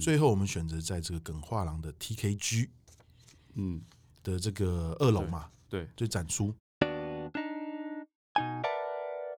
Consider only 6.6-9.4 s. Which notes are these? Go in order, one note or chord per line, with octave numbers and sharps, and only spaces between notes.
D#2 B3 D4 F#4 D5
D4 D#4
B2 D#4 G#5
A#4 B4 D5 E5 F#5 A5